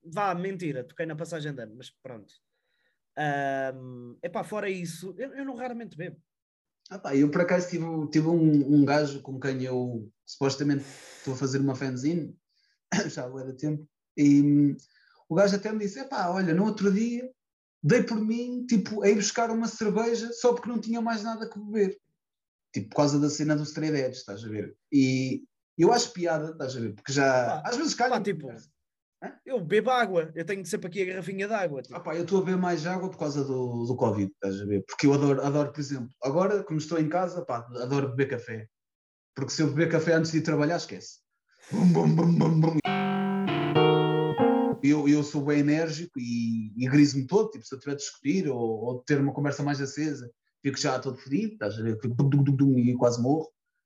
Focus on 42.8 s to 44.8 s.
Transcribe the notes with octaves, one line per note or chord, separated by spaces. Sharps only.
G3 G4 F#5
D3 E4 F4
D#3 F#4 A4 A#4
A#3 C4 G#5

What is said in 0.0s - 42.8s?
Vá, mentira. Toquei na passagem de ano, mas pronto. Ahm, epá, fora isso, eu, eu não raramente bebo. opá, eu por acaso tive, tive um, um gajo com quem eu supostamente estou a fazer uma fanzine, já há de tempo, e hum, o gajo até me disse: epá, olha, no outro dia dei por mim, tipo, a ir buscar uma cerveja só porque não tinha mais nada que beber. Tipo, por causa da cena dos Stray Dead, estás a ver? E eu acho piada, estás a ver? Porque já, Pá, às vezes calha. pá, tipo, Eu bebo água. Eu tenho sempre aqui a garrafinha de água. tipo. Ah, pá, eu estou a beber mais água por causa do, do Covid, estás a ver? Porque eu adoro, adoro, por exemplo, agora, como estou em casa, pá, adoro beber café. Porque se eu beber café antes de ir trabalhar, esquece. Bum, bum, bum, bum, bum.